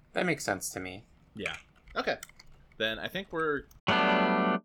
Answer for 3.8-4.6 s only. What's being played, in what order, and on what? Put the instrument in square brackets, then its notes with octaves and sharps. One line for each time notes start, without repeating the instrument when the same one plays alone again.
[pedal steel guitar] F#3 G3 A3 B3 D4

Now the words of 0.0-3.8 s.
That makes sense to me. Yeah. Okay. Then I think we're